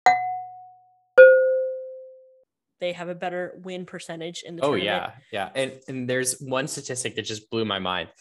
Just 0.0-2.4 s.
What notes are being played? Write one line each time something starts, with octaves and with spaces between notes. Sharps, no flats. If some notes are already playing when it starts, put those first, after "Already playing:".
F#5
C5